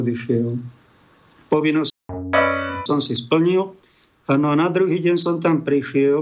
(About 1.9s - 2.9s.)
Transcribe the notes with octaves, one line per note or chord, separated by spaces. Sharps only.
F#2
C#4 B4 D5 D#5 E6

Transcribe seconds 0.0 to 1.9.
odišiel povinnosť